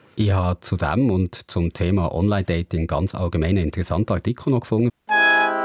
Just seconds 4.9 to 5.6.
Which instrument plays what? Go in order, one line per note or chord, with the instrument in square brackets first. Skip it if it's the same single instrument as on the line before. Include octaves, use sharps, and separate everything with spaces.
[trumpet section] G#3 C4 E4 G4 G#5